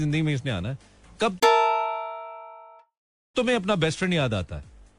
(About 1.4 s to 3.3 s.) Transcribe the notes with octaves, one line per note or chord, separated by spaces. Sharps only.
A#4 E5 A5